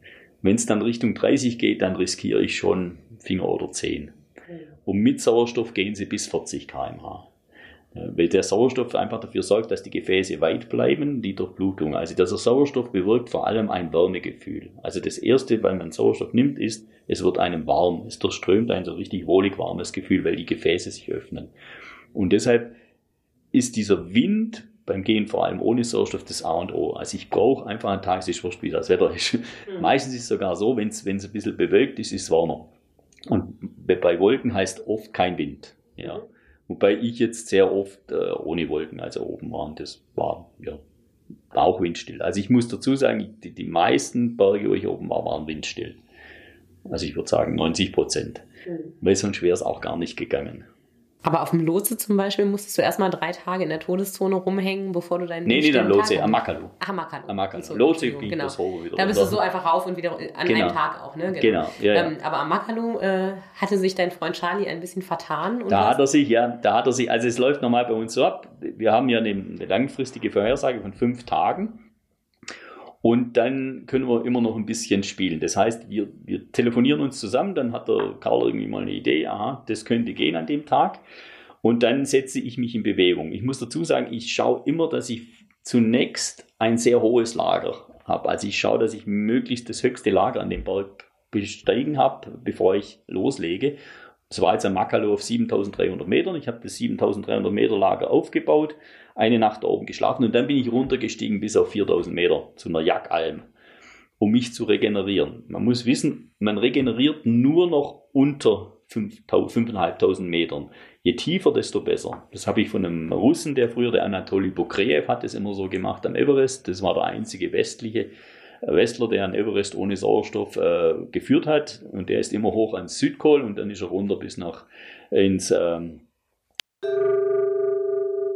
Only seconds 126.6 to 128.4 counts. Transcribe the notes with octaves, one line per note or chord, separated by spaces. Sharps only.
G4 G#4 E5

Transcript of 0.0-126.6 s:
Wenn es dann Richtung 30 geht, dann riskiere ich schon Finger oder Zehen. Und mit Sauerstoff gehen sie bis 40 kmh. Weil der Sauerstoff einfach dafür sorgt, dass die Gefäße weit bleiben, die Durchblutung. Also dieser Sauerstoff bewirkt vor allem ein Wärmegefühl. Also das Erste, wenn man Sauerstoff nimmt, ist, es wird einem warm. Es durchströmt ein so richtig wohlig warmes Gefühl, weil die Gefäße sich öffnen. Und deshalb ist dieser Wind beim Gehen vor allem ohne Sauerstoff das A und O. Also ich brauche einfach einen Tag, es ist wurscht, wie das Wetter ist. Mhm. Meistens ist es sogar so, wenn es ein bisschen bewölkt ist, ist es warmer. Und bei Wolken heißt oft kein Wind. Ja. Wobei ich jetzt sehr oft äh, ohne Wolken, also oben war, das war ja auch windstill. Also ich muss dazu sagen, die, die meisten Berge, wo ich oben war, waren windstill. Also ich würde sagen 90 Prozent. Mhm. Weil sonst wäre es auch gar nicht gegangen. Aber auf dem Lotse zum Beispiel musstest du erstmal drei Tage in der Todeszone rumhängen, bevor du deinen Nee, nee, dann Lotse, am Makalu. Ach, Makalu. Am Makalu. So, Lotse ging genau. das hoch wieder. Da bist du so einfach rauf und wieder an Genau. einem Tag auch, ne? Genau, ja, ja. Ähm, aber am Makalu äh, hatte sich dein Freund Charlie ein bisschen vertan. Und Da du hat er sich, ja, da hat er sich, also es läuft normal bei uns so ab. Wir haben ja eine, eine langfristige Vorhersage von fünf Tagen. Und dann können wir immer noch ein bisschen spielen. Das heißt, wir, wir telefonieren uns zusammen, dann hat der Karl irgendwie mal eine Idee, aha, das könnte gehen an dem Tag. Und dann setze ich mich in Bewegung. Ich muss dazu sagen, ich schaue immer, dass ich zunächst ein sehr hohes Lager habe. Also ich schaue, dass ich möglichst das höchste Lager an dem Berg besteigen habe, bevor ich loslege. Das war jetzt ein Makalo auf 7300 Metern. Ich habe das 7300 Meter Lager aufgebaut, eine Nacht da oben geschlafen und dann bin ich runtergestiegen bis auf 4000 Meter zu einer Jackalm, um mich zu regenerieren. Man muss wissen, man regeneriert nur noch unter 5.500 Metern. Je tiefer, desto besser. Das habe ich von einem Russen, der früher, der Anatoly Bokreev, hat es immer so gemacht am Everest. Das war der einzige westliche Westler, der an Everest ohne Sauerstoff äh, geführt hat. Und der ist immer hoch ans Südkohl und dann ist er runter bis nach ins ähm,